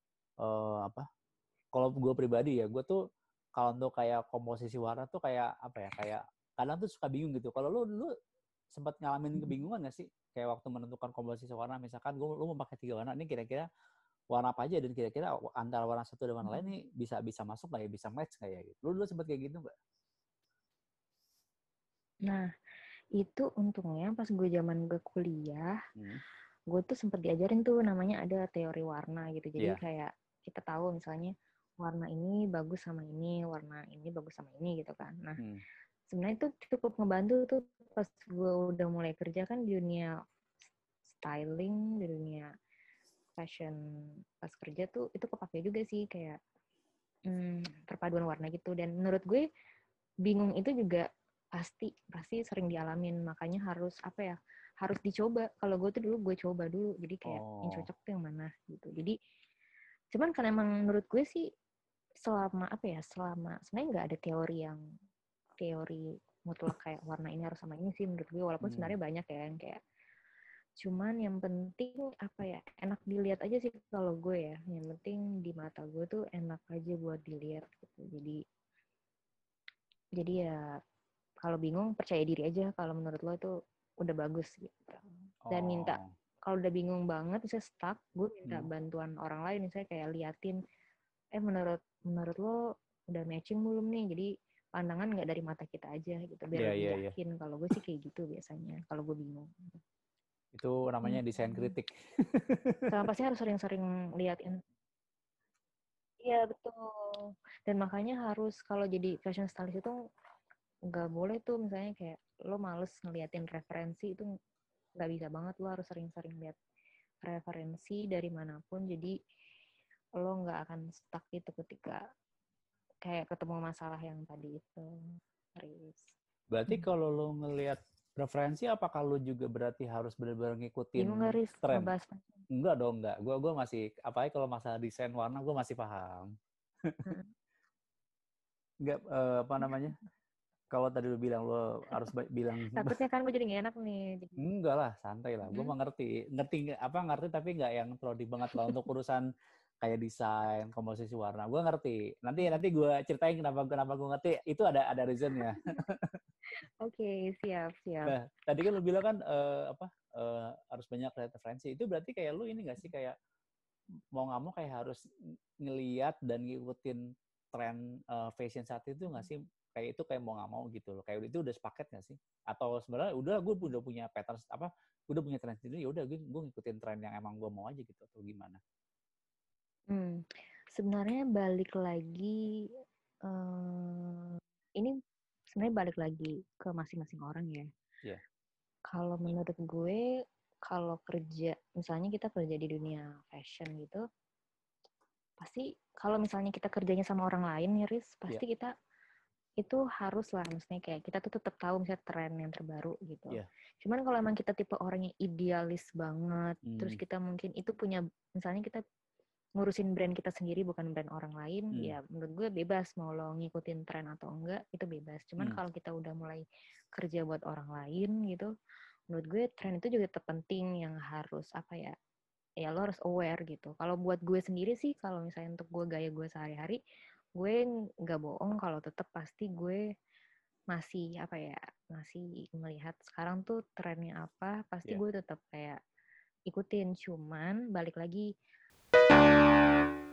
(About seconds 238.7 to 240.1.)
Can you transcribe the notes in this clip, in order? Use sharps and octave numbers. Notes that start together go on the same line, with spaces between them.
B4 D#5
D2 D4